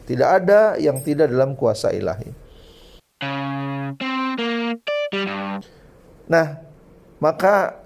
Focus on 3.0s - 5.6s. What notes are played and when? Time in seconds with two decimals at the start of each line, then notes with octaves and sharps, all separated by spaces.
3.22 C#3
4.01 C4
4.38 A#3
4.88 D5
5.13 G3
5.27 G2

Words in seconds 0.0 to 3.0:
Tidak ada yang tidak dalam kuasa ilahi.